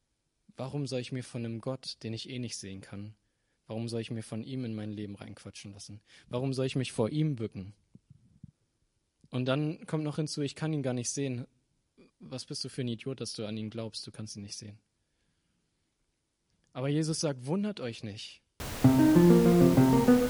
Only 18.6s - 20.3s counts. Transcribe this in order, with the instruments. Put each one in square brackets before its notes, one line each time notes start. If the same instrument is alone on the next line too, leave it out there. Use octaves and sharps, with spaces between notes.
[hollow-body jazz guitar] C3
D#4
F3
A#3
F3
C3
C3
A#3
B3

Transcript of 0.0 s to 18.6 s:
Warum soll ich mir von einem Gott, den ich eh nicht sehen kann, warum soll ich mir von ihm in mein Leben reinquatschen lassen? Warum soll ich mich vor ihm bücken? Und dann kommt noch hinzu, ich kann ihn gar nicht sehen. Was bist du für ein Idiot, dass du an ihn glaubst? Du kannst ihn nicht sehen. Aber Jesus sagt, wundert euch nicht,